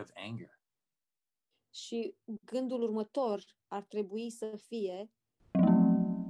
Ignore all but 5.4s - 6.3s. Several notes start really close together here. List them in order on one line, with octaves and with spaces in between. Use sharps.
F#3 F3 A3 C4